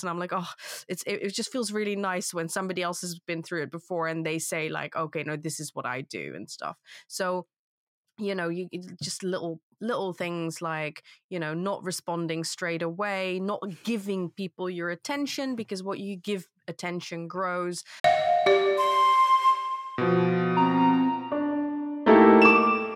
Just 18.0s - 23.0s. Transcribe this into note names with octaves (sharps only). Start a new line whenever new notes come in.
D#5 F5 F#5
G4 D5
C6
B2 F3
C4 A#5
D4
A3 A#3 D#4 E4 G4 A4
D6 E7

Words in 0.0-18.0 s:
And I'm like, oh, it's it, it, just feels really nice when somebody else has been through it before and they say like, okay, no, this is what I do and stuff. So, you know, you just little little things like you know not responding straight away, not giving people your attention because what you give attention grows,